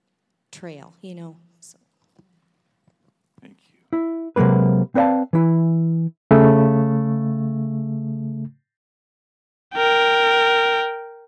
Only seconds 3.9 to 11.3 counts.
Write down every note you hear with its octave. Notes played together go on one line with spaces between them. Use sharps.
E4
C3 F#3 G#3 A#3 B4
C4 B4 D5 D#5 F5 A5
E3 E4
C#3 A3
A#4 G5